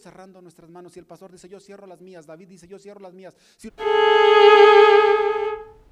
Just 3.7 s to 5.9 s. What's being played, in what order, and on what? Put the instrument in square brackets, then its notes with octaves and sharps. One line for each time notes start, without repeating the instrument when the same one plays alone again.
[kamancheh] G#4 A4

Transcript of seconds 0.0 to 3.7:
cerrando nuestras manos, si el pastor dice yo cierro las mías, David dice yo cierro las mías, si